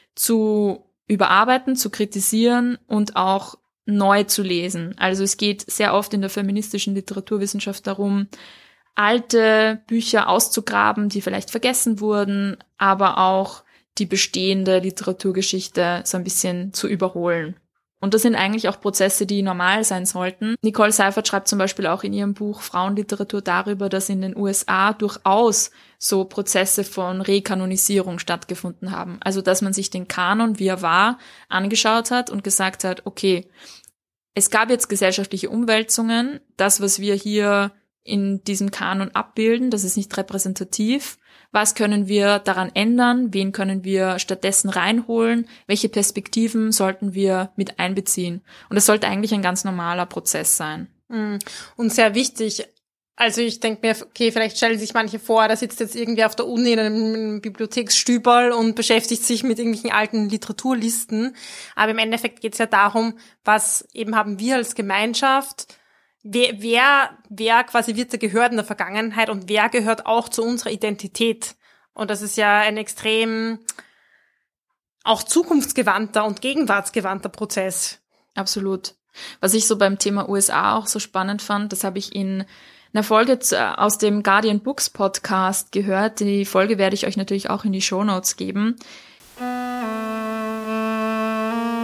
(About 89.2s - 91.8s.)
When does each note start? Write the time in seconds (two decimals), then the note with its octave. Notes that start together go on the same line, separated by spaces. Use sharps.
89.39 B3
89.82 A3
90.66 A3
91.51 A#3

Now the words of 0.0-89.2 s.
zu überarbeiten, zu kritisieren und auch neu zu lesen. Also es geht sehr oft in der feministischen Literaturwissenschaft darum, alte Bücher auszugraben, die vielleicht vergessen wurden, aber auch die bestehende Literaturgeschichte so ein bisschen zu überholen. Und das sind eigentlich auch Prozesse, die normal sein sollten. Nicole Seifert schreibt zum Beispiel auch in ihrem Buch Frauenliteratur darüber, dass in den USA durchaus so Prozesse von Rekanonisierung stattgefunden haben. Also, dass man sich den Kanon, wie er war, angeschaut hat und gesagt hat, okay, es gab jetzt gesellschaftliche Umwälzungen. Das, was wir hier in diesem Kanon abbilden, das ist nicht repräsentativ. Was können wir daran ändern? Wen können wir stattdessen reinholen? Welche Perspektiven sollten wir mit einbeziehen? Und das sollte eigentlich ein ganz normaler Prozess sein. Mm. Und sehr wichtig. Also ich denke mir, okay, vielleicht stellen sich manche vor, da sitzt jetzt irgendwie auf der Uni in einem Bibliotheksstüberl und beschäftigt sich mit irgendwelchen alten Literaturlisten. Aber im Endeffekt geht es ja darum, was eben haben wir als Gemeinschaft wer, wer, wer quasi wird da gehört in der Vergangenheit und wer gehört auch zu unserer Identität. Und das ist ja ein extrem auch zukunftsgewandter und gegenwartsgewandter Prozess. Absolut. Was ich so beim Thema USA auch so spannend fand, das habe ich in einer Folge aus dem Guardian Books Podcast gehört. Die Folge werde ich euch natürlich auch in die Show Notes geben.